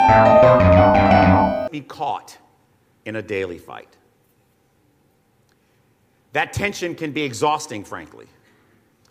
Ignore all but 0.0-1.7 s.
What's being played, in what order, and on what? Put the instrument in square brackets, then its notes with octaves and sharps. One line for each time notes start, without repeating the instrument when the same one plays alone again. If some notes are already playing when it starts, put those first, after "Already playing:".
Already playing: [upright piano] G5 A5
[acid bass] A2 [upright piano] E5
[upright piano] D#5
[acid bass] B2 [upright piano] C5
[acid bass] F#2 [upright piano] D#5
[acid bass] F#2
[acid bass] G2 [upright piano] F#5
[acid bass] G2 [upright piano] G5
[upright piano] E5
[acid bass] G2 [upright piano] F#5
[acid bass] F#2
G2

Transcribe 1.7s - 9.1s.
be caught in a daily fight. That tension can be exhausting, frankly.